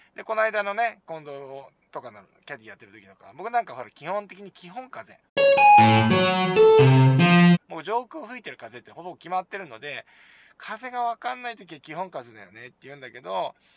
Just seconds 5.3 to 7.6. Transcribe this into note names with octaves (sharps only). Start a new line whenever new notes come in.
C#5
G#5
A2
F#3
A4
C3
F3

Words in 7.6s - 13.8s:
もう上空吹いてる風ってほぼ決まってるので、風がわかんない時は基本風だよねって言うんだけど、